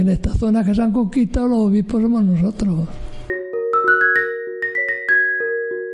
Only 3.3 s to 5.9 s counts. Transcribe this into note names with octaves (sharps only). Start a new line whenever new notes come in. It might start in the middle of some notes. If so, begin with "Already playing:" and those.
Already playing: F#4 C#5 A#6
A#4
E6
F#4 F#6
G#6
A#4 A#6
F#4
A#6
C#5 B6
A#6
F#4 G#6
A#4
F#4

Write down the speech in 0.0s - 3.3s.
en estas zonas que se han conquistado los obispos somos nosotros.